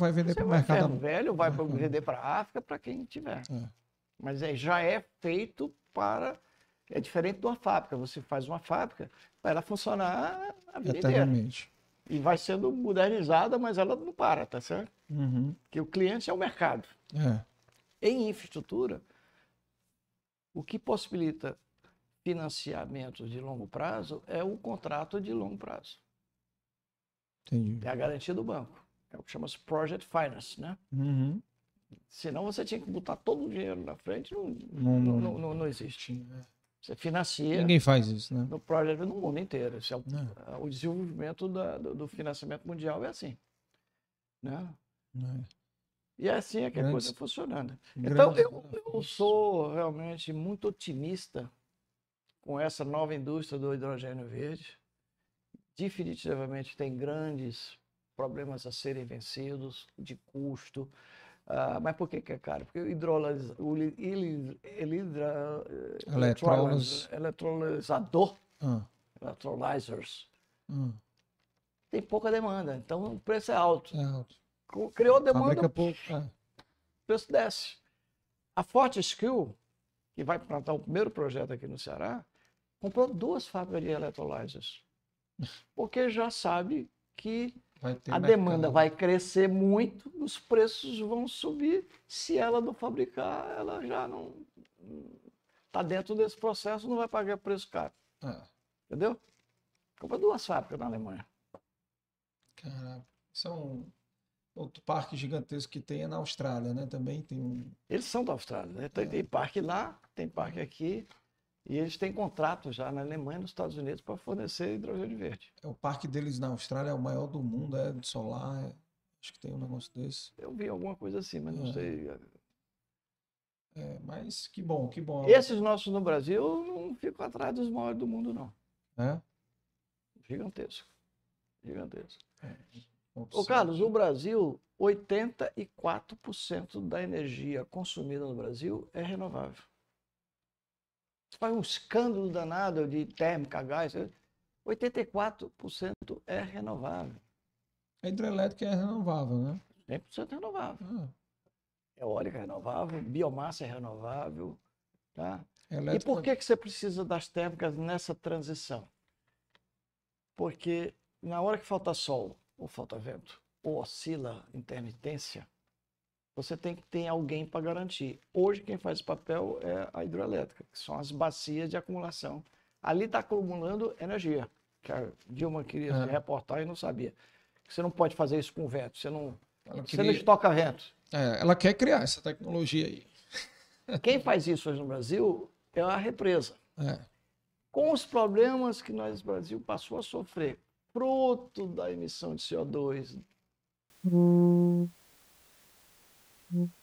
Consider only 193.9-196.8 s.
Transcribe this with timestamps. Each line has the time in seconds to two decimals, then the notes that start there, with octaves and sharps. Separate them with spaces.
194.04 F#3
194.10 F3
196.51 F3